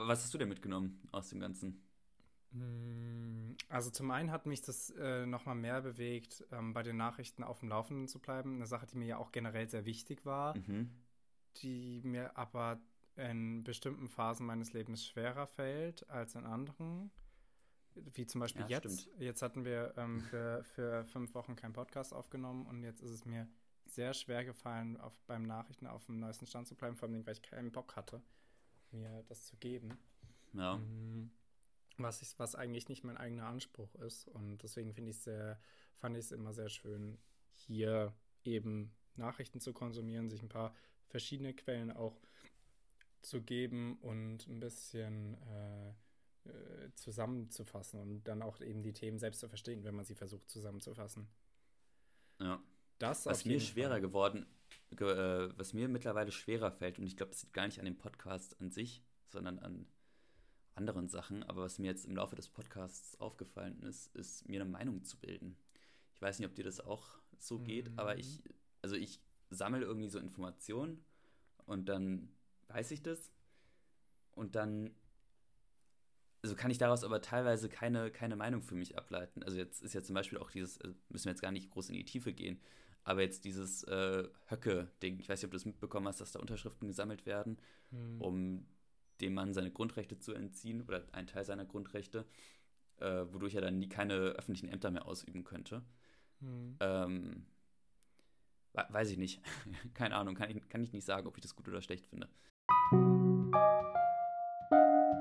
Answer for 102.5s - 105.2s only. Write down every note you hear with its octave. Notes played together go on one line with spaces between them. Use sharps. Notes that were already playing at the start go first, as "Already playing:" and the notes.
B5 D#6
C3 F#3 F#4
D#5 G#5 D6
F5
D4 D#5 F5 F#5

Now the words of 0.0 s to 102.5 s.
Was hast du denn mitgenommen aus dem Ganzen? Hm, also zum einen hat mich das äh, nochmal mehr bewegt, ähm, bei den Nachrichten auf dem Laufenden zu bleiben. Eine Sache, die mir ja auch generell sehr wichtig war, mhm. die mir aber in bestimmten Phasen meines Lebens schwerer fällt als in anderen. Wie zum Beispiel ja, jetzt. Stimmt. Jetzt hatten wir ähm, für, für fünf Wochen keinen Podcast aufgenommen und jetzt ist es mir sehr schwer gefallen, auf, beim Nachrichten auf dem neuesten Stand zu bleiben, vor allem, weil ich keinen Bock hatte, mir das zu geben. Ja. Mhm was, ich, was eigentlich nicht mein eigener Anspruch ist. Und deswegen finde ich sehr, fand ich es immer sehr schön, hier eben Nachrichten zu konsumieren, sich ein paar verschiedene Quellen auch zu geben und ein bisschen äh, äh, zusammenzufassen und dann auch eben die Themen selbst zu verstehen, wenn man sie versucht zusammenzufassen. Ja. Das was mir schwerer Fall. geworden, ge, äh, was mir mittlerweile schwerer fällt, und ich glaube, es liegt gar nicht an dem Podcast an sich, sondern an anderen Sachen, aber was mir jetzt im Laufe des Podcasts aufgefallen ist, ist mir eine Meinung zu bilden. Ich weiß nicht, ob dir das auch so geht, mhm. aber ich, also ich sammle irgendwie so Informationen und dann weiß ich das und dann also kann ich daraus aber teilweise keine, keine Meinung für mich ableiten. Also jetzt ist ja zum Beispiel auch dieses, äh, müssen wir jetzt gar nicht groß in die Tiefe gehen, aber jetzt dieses äh, Höcke-Ding, ich weiß nicht, ob du das mitbekommen hast, dass da Unterschriften gesammelt werden, mhm. um dem Mann seine Grundrechte zu entziehen oder einen Teil seiner Grundrechte, äh, wodurch er dann nie keine öffentlichen Ämter mehr ausüben könnte. Mhm. Ähm, weiß ich nicht. keine Ahnung, kann ich, kann ich nicht sagen, ob ich das gut oder schlecht finde.